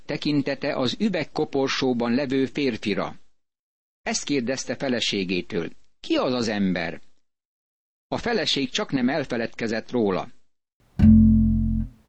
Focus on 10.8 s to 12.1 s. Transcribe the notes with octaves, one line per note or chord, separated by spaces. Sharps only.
F1 A3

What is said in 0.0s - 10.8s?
tekintete az üvegkoporsóban levő férfira. Ezt kérdezte feleségétől. Ki az az ember? A feleség csak nem elfeledkezett róla.